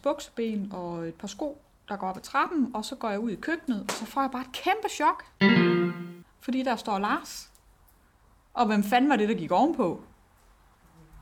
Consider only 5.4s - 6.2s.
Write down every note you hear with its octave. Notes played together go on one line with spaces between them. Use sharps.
G3
A#3
F3